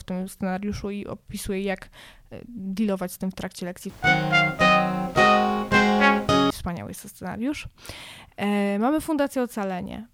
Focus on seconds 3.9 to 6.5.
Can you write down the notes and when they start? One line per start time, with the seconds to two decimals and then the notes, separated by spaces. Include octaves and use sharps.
4.04 D#3 F#3 C4 F#5
4.32 F5
4.59 D#3 F#3 C4 D#5
5.16 G#3 C4 F#4 A#4 D#5
5.72 G#3 C4 F#4 A#4 C5
6.00 C#4
6.29 C#3 F#3 C#4 G#4 D#5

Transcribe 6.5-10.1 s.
Wspaniały jest scenariusz. Mamy Fundację Ocalenie.